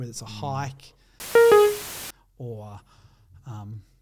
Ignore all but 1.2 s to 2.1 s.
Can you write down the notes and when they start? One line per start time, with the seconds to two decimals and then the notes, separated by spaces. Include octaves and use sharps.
1.35 A#4
1.52 G#4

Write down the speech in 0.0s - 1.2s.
Whether it's a hike